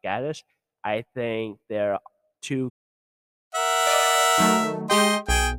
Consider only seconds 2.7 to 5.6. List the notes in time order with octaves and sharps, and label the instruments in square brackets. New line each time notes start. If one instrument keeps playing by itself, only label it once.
[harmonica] A#4 E5 F#5
[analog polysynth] D5 D#5
D#3 F#3 A3
[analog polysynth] G#3 G4 G5 [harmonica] D#5 C6
[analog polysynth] B1 [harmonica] G#4 G5